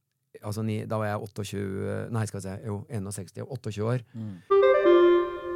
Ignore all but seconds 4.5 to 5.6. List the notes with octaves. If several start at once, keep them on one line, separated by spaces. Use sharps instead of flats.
G4
C5
D5
F4